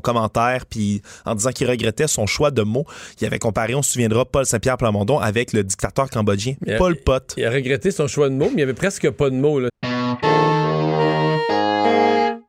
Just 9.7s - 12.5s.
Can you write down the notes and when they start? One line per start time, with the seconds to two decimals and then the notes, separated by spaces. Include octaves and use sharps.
9.84 B2
10.23 A#1 D#3 A4
10.62 D#2
10.98 A#4
11.50 G#2 G#4
11.85 A#3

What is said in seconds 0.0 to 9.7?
commentaire, puis en disant qu'il regrettait son choix de mots. Il avait comparé, on se souviendra, Paul Saint-Pierre Plamondon avec le dictateur cambodgien, Paul Pot. Il a regretté son choix de mots, mais il n'y avait presque pas de mots.